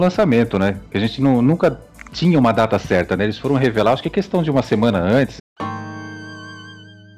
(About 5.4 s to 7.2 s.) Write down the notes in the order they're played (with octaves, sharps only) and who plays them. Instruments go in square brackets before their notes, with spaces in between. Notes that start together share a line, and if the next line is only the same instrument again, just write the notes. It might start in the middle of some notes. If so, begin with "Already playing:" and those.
[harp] G#2 F#3 G#3 [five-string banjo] D#3 A3 [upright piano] C6 C#6 [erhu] G6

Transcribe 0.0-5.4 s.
lançamento, né? Que a gente não, nunca tinha uma data certa, né? Eles foram revelar, acho que é questão de uma semana antes,